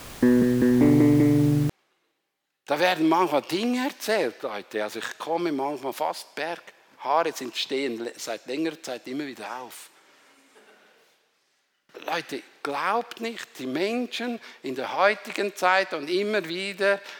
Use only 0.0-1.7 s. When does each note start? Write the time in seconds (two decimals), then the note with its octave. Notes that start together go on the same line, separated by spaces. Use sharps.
0.23 B2
0.42 B2
0.62 B2
0.81 D3
1.00 D3
1.20 D3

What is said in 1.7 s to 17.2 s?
Da werden manchmal Dinge erzählt, Leute. Also ich komme manchmal fast berg Haare sind stehen seit längerer Zeit immer wieder auf. Leute, glaubt nicht, die Menschen in der heutigen Zeit und immer wieder,